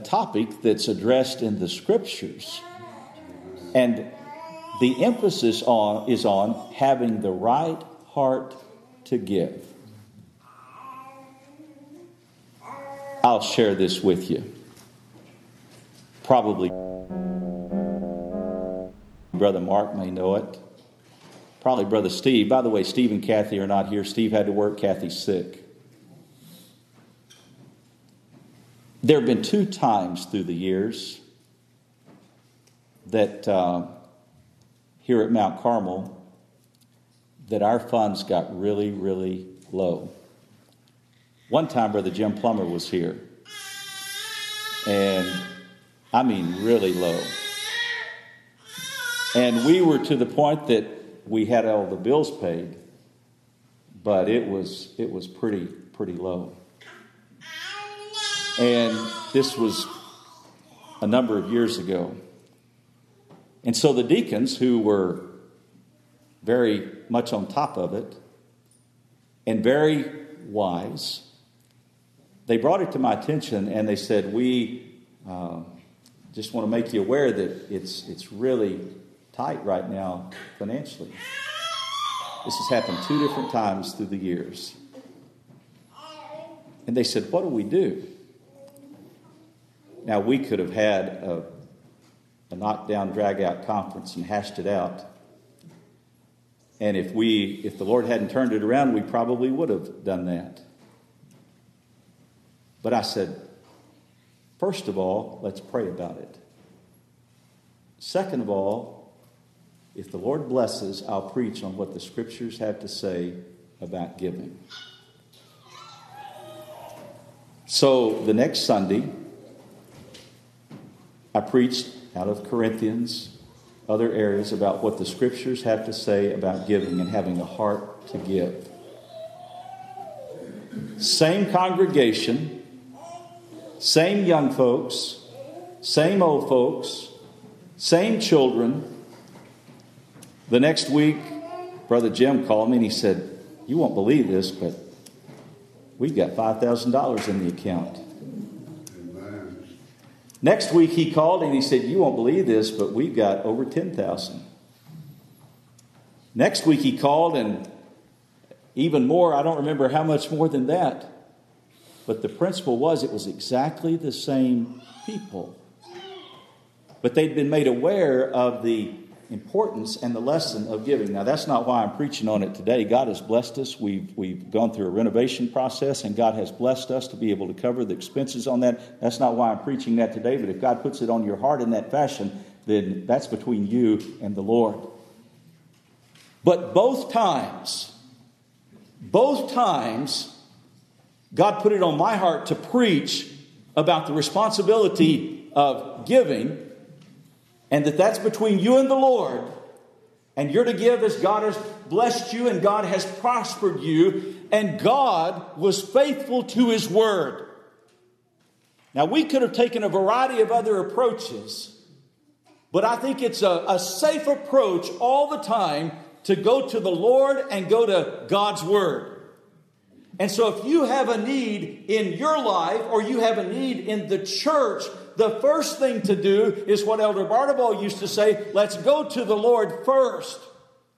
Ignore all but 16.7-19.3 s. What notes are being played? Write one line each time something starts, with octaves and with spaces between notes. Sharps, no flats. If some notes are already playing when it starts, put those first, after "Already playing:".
Already playing: F#2
F2 F#3
F2
F2 G3
F2
F#2 G#3